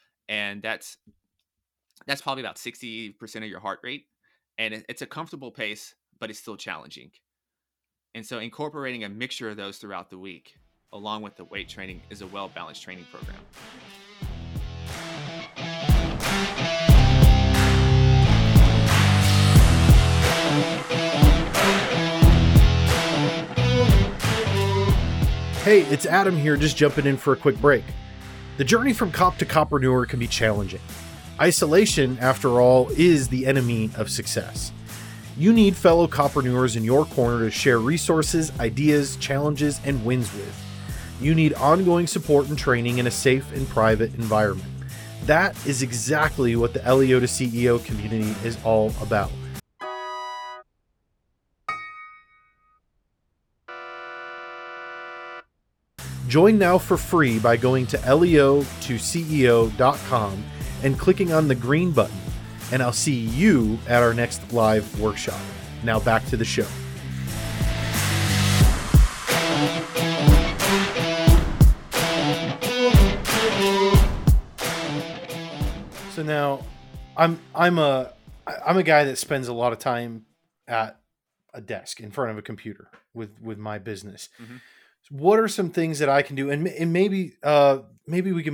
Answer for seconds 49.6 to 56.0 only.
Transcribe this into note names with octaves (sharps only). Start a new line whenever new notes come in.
F#4 D#5 G#5 B5
D#6 A#6 C#7
F4 B4 D5 E5 F#5